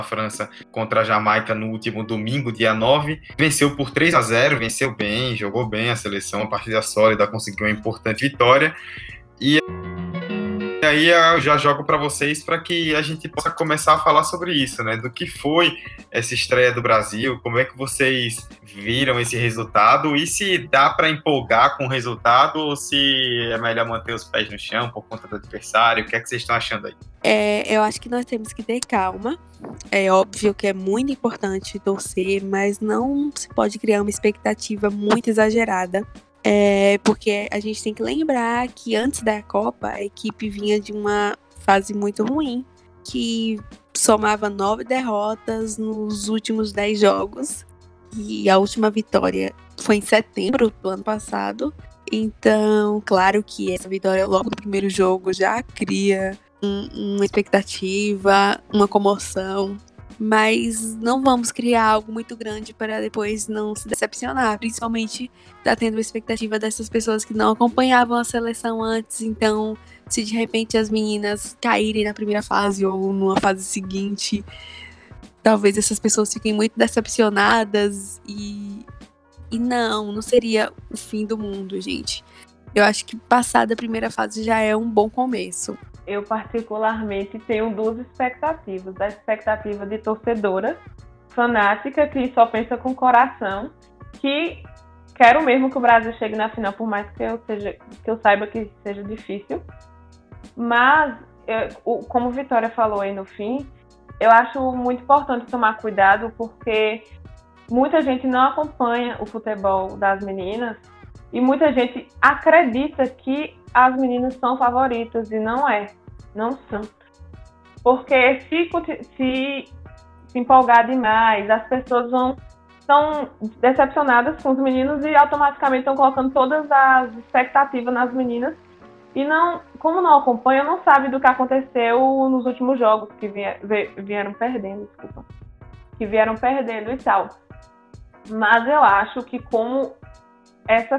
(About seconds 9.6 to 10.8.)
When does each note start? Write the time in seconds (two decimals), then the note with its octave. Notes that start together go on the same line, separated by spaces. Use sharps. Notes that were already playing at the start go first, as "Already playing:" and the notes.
Already playing: F#4 A#4
9.68 F2
9.84 F2
9.98 F3
10.14 F3 C#5
10.21 B4
10.29 G#3 F#4 A#4
10.45 F#2
10.60 F#4 A#4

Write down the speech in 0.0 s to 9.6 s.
França contra a Jamaica no último domingo, dia 9, venceu por 3 a 0, venceu bem, jogou bem a seleção, a partida sólida, conseguiu uma importante vitória. E